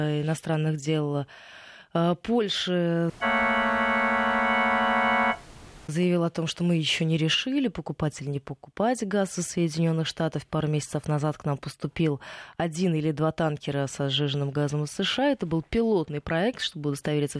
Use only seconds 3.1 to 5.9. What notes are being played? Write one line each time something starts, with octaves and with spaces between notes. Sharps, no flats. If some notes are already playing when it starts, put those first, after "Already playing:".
A3 A#3 C#5 F#5 B5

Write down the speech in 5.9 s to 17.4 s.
заявила о том, что мы еще не решили, покупать или не покупать газ из Соединенных Штатов. Пару месяцев назад к нам поступил один или два танкера со сжиженным газом из США. Это был пилотный проект, чтобы удостовериться